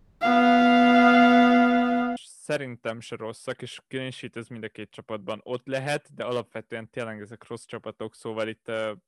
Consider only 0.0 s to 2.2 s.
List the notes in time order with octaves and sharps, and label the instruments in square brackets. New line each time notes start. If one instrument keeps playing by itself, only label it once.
[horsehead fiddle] B3 F5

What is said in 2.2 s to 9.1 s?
szerintem se rosszak, és clean ez mind a két csapatban ott lehet, de alapvetően tényleg ezek rossz csapatok, szóval itt